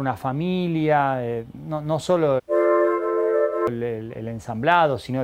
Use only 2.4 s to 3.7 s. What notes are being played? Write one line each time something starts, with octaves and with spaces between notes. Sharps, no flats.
F4 A4 C5 D5
F4 A4 C5 D#5
D#5
D5
F4 A4 C5 D#5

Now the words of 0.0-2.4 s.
una familia, no, solo